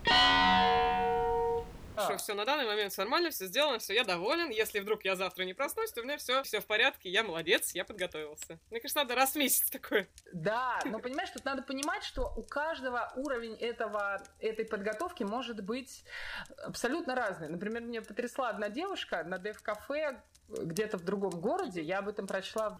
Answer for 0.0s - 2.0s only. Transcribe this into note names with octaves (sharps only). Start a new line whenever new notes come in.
A#4 F#5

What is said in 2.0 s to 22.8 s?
хорошо, все, на данный момент все нормально, все сделано, все, я доволен. Если вдруг я завтра не проснусь, то у меня все, все в порядке, я молодец, я подготовился. Мне кажется, надо раз в месяц такое. Да, но понимаешь, тут надо понимать, что у каждого уровень этого, этой подготовки может быть абсолютно разный. Например, мне потрясла одна девушка на дев-кафе, где-то в другом городе, я об этом прочла